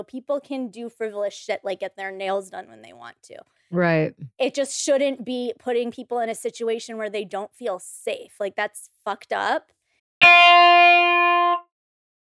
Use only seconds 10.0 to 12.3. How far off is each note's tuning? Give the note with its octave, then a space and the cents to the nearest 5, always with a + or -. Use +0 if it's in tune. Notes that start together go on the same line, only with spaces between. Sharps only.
F4 +0 F5 +0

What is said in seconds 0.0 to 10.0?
people can do frivolous shit like get their nails done when they want to. right. It just shouldn't be putting people in a situation where they don't feel safe. Like that's fucked up.